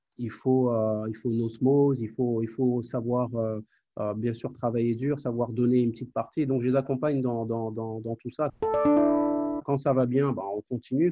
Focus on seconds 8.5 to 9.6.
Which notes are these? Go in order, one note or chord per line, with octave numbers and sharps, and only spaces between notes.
A4
D5
D4
E4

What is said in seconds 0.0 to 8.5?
il faut, euh, il faut une osmose, il faut, il faut savoir euh, bien sûr travailler dur, savoir donner une petite partie. Donc, je les accompagne dans, dans, dans, tout ça.